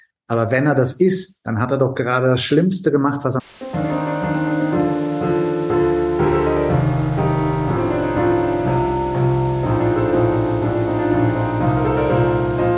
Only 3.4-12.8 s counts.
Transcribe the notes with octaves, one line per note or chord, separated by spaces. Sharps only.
C4
D#2 D#3 D4
D4
C4 D#4
D4
D#2 D#3 D4
C4
D4
C4 D#4
D#2 D3 F3 D4 F4
D#2 D3 F3
D2 D3 F3 F4 A4
D2 D3 F3 G4 A#4
A4 C5
D#5
A#4 D5
F1 D#2 D#3
F1 D#2 D#3 D#4 G4
A1 A2 F3
C4
D4
D#4
A1 A2 F3 D4 F4
C2 C3 F3
C2 C3 F3
A#1 A2 F3 C4 D#4
D4 F4
A4 C5
A#1 A2 F3 C4 D#4
A#1 A2 F3 D4
D4
C4 D#4
D4 F4
A#1 A2 F3 D4
C4 D#4
C2 A#2 F3 C4 D#4
A#4
A4 C5
A#4 D5
C2 A#2 F3 A4 C5
A#2 F3 C5 D#5